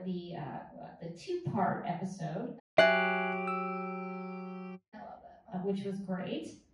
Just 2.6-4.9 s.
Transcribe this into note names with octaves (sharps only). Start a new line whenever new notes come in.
F#3 G4 E5 G#5 F#6 C7
E6